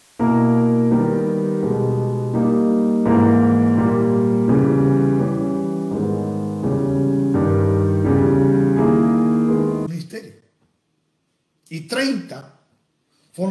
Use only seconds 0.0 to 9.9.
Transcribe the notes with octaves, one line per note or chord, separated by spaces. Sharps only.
B2 A#3 E4 A#4
D#3 G3 B3 G4 A#4
B2 G#3 B3 G4
G3 A#3 D#4
G#2 E3 A#3 E4 A#4
A#2 G3 A#3
E2 C#3 E3 G3
E3 G3 C#4
G#2 D#3 G#3 B3
E2 C#3 G3 C#4
G2 D#3 G3
E2 C#3 G3
D#3 A#3 E4 G#4
D#3 G#3 B3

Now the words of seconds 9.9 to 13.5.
ministerio. Y 30 fueron